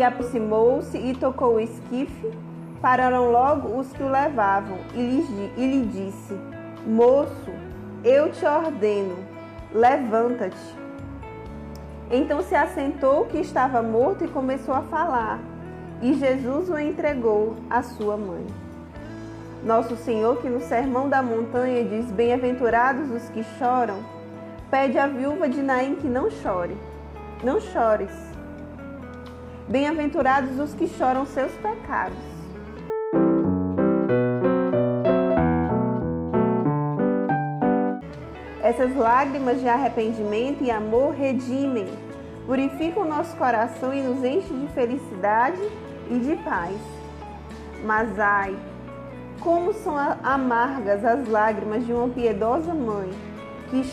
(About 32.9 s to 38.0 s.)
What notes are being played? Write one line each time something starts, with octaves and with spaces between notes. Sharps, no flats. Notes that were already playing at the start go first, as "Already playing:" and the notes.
Already playing: A4
E3 G3 C4
F#2
E3 G3 C4
B2 B4
F#3 C4
B2 D5
F#3 C4 E5
E5
E2 F#5
B2 F#3 A3
E2
B2 F#3 A3
D3
G3 B3 D4
D3 G5
G3 B3 D4 F#5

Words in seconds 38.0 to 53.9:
essas lágrimas de arrependimento e amor redimem, purificam nosso coração e nos enchem de felicidade e de paz. Mas ai, como são amargas as lágrimas de uma piedosa mãe que